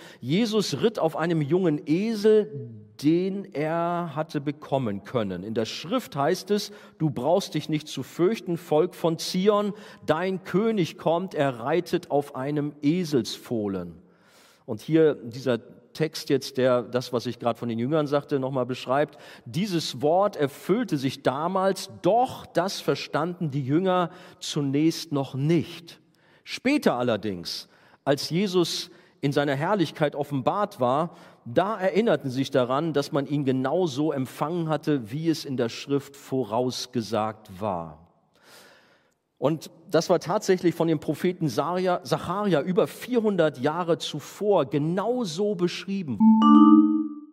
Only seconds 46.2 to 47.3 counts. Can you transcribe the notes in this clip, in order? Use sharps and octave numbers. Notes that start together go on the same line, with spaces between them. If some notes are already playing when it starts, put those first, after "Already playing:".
Already playing: A3
D4
D#4